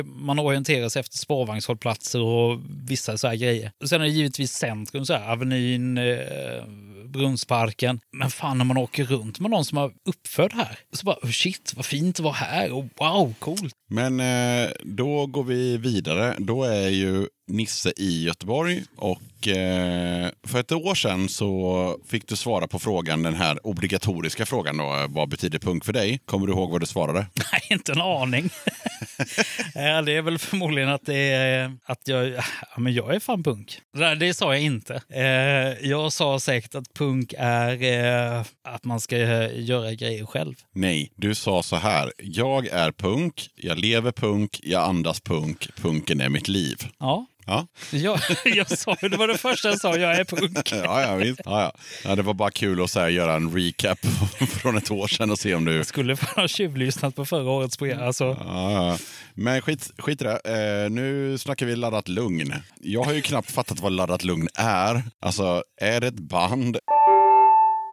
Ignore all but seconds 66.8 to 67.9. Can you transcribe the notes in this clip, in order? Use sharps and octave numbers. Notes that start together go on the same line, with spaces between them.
D5 A5
G4
A5